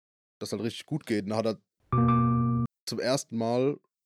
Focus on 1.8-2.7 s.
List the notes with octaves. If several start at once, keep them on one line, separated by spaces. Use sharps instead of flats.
B2 D6
A#3
D6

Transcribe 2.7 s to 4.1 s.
zum ersten Mal